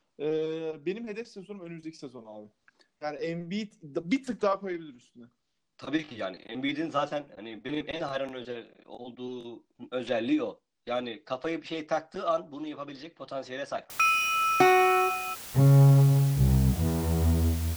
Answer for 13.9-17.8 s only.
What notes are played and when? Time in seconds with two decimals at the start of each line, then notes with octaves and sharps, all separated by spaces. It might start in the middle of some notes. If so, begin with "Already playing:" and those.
14.00 E6 D#7
14.60 F#4
15.55 C#3
16.36 C2
16.76 E2